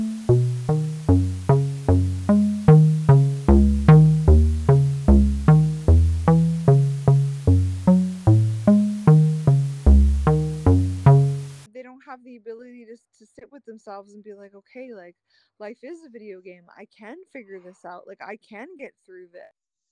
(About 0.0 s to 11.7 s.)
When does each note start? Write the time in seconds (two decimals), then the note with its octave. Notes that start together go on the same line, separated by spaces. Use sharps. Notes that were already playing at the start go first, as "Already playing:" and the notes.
Already playing: A3
0.29 B2
0.69 D#3
1.09 F#2
1.49 C#3
1.89 F#2
2.29 G#3
2.68 D#3
3.09 C#3
3.48 C#2
3.88 D#3
4.28 D#2
4.69 C#3
5.08 C#2
5.48 D#3
5.88 E2
6.28 E3
6.68 C#3
7.08 C#3
7.47 F#2
7.87 F#3
8.27 A2
8.67 G#3
9.07 D#3
9.47 C#3
9.87 C#2
10.27 D#3
10.66 F#2
11.06 C#3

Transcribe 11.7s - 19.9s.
they don't have the ability to to sit with themselves and be like, okay, like life is a video game. I can figure this out. Like I can get through this.